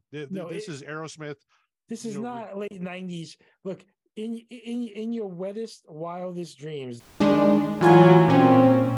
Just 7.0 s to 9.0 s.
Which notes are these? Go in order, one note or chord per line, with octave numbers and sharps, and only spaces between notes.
D#3 G#3 D4
A2 E3 F#3 F4 G#5
A#2 C4 C#4